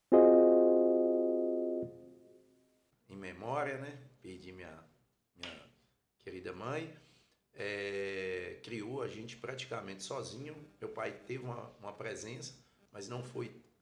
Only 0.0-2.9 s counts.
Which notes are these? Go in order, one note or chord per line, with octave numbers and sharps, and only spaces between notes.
C4 F4 F#4 G#4 C5 D#5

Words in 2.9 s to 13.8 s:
Em memória, né? Perdi minha, minha querida mãe. É, criou a gente praticamente sozinho. Meu pai teve uma, uma presença, mas não foi